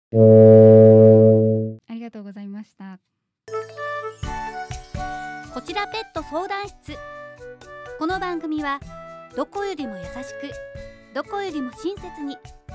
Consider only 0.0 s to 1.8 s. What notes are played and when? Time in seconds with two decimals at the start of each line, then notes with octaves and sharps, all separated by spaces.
0.13 A2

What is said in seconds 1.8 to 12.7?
ありがとうございました。こちらペット相談室。この番組はどこよりも優しくどこよりも親切に